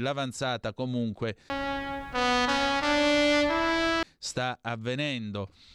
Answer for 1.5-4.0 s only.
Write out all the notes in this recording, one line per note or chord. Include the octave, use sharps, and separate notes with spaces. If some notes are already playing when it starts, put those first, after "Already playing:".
Already playing: C#4
B3
C#4
D4
E4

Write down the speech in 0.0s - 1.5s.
l'avanzata comunque